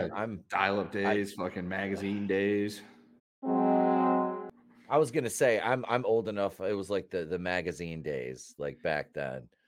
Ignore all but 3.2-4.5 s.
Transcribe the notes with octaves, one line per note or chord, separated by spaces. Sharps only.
F#3 G#3 C4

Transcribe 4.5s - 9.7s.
I was gonna say I'm I'm old enough. It was like the the magazine days, like back then.